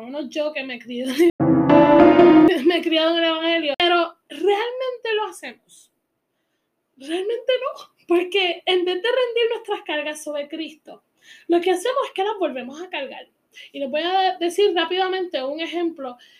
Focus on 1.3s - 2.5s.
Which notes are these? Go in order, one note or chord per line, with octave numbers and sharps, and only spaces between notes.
F2 C#3 E3
D4 E4
D#4 F4
D#4 F4